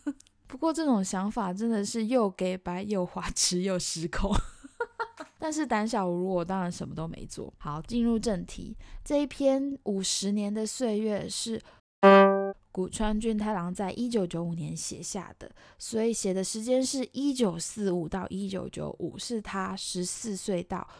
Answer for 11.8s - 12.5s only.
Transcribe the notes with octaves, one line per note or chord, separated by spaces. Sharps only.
G3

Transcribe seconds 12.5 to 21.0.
谷川俊太郎在一九九五年写下的，所以写的时间是一九四五到一九九五，是他十四岁到